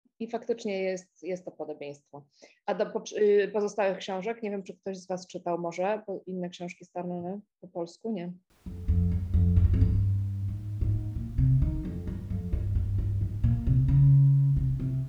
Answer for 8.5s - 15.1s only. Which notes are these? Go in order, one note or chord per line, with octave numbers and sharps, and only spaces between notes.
F2
F2
G2
F2
G#2
G2
F2
G2
G#2
G#2
A#2
C3
D#3
F2
G2
F2
G2
G2
G2
G#2
A#2
C3
C#3
C3
C3